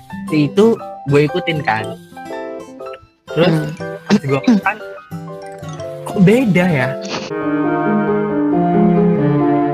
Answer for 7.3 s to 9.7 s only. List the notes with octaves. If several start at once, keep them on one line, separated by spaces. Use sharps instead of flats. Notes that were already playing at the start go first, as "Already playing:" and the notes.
Already playing: D#3 G#4
D4
F4
G#3
G#4
D4
F3 F4
G#3
G#4
D3 D4
F4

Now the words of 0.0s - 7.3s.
si itu gue ikutin kan terus Hmm. pas gue makan kok beda ya